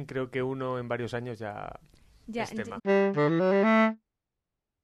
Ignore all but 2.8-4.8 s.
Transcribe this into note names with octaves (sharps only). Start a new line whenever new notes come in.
G3
D3
E3
F#3
G3
A3